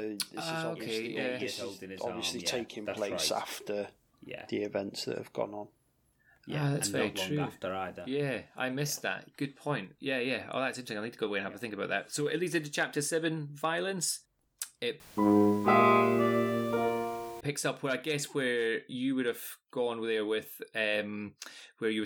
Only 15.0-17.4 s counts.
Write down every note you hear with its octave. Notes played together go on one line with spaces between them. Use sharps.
G#2 B5
A#2 G#3 G4 E5 F5
D5
F4 A#4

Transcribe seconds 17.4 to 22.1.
picks up where I guess where you would have gone there with, um, where you were